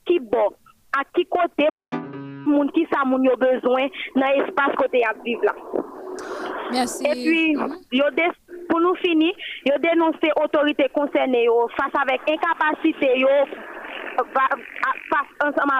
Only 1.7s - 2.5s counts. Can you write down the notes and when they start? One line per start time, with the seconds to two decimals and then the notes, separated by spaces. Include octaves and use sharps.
1.92 E3 B3 D4 G4
2.03 C#3
2.13 C#3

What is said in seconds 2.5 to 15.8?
moun qui ça moun yo besoin dans espace côté y a vivre là. Merci. Et puis yo dé- pour nous finir yo dénoncer autorité concernée yo face avec incapacité yo face ensemble